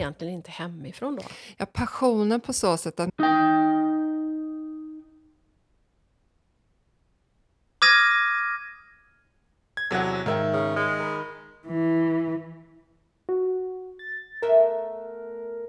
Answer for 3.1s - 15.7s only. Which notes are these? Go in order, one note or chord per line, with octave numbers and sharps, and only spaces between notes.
D#4 G5
D6 D#6 F6 G#6 A#6 D#7
G#6
E2 C3 F#3 A4 F#5
G#2 D#3 A#3 A#4 E5 G5
C#3
G#3
A#4 B5
E3
F#4
A6
A3 B3 A#4 E5